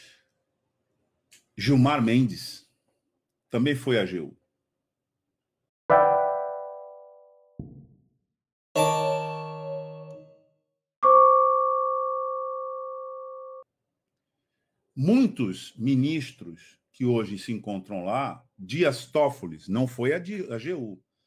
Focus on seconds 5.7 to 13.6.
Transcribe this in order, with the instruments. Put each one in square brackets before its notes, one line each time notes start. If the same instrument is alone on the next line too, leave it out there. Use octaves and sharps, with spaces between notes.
[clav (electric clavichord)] B4 D5 E5 F#5 G5
[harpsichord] D#3 A5 D6 [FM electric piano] C#5
[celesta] C5 C#6 D6